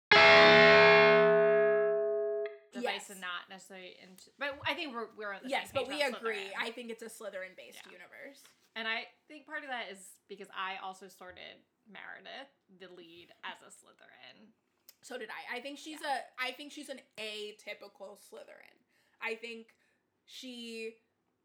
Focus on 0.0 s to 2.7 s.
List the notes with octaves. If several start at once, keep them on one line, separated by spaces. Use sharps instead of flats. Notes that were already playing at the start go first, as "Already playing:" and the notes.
G#4 E5